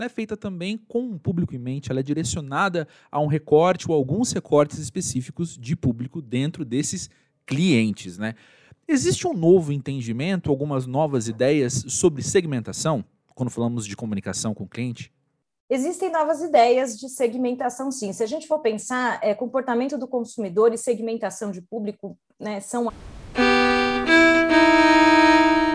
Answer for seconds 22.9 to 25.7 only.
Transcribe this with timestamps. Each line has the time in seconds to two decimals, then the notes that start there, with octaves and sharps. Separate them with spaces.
23.36 B3 G4
24.06 E4
24.50 D#4 E4